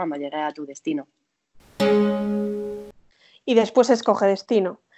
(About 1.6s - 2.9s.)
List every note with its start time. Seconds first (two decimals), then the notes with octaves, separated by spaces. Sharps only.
1.80 G#3 C#4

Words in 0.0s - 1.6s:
cuando llegue a tu destino.